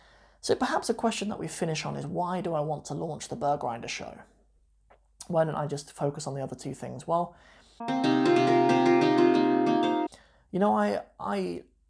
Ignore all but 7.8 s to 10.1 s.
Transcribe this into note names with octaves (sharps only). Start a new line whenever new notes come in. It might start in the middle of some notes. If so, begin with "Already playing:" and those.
Already playing: A#3
C4
C3 D#4
C4 F4
C3
F4 A#4
C3 G4 C5
F4 A#4
C3 D#4 G4
C4 F4
A#3 D#4
A#3 D#4
C5 F5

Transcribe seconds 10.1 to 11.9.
you know, I I